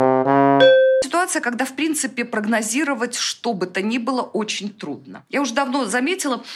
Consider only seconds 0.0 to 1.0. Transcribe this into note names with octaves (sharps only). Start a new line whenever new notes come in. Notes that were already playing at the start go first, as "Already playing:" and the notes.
Already playing: C3
C#3
C5